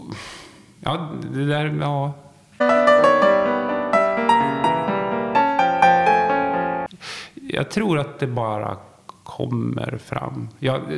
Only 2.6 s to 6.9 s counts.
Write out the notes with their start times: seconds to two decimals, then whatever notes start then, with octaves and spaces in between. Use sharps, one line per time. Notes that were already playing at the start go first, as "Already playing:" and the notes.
Already playing: B3 D5
2.69 E5
2.75 D4
2.87 D5
2.98 D#3
3.04 C#5
3.22 G3 D5
3.45 B3
3.69 D4
3.93 G3 E5
4.17 A#3
4.29 A#5
4.40 C#3
4.64 E3 A#5
4.88 G3
5.11 A#3
5.35 C#4 A5
5.59 F3 G5
5.82 F3 G5
6.06 A3 G#5
6.30 C#4
6.54 F3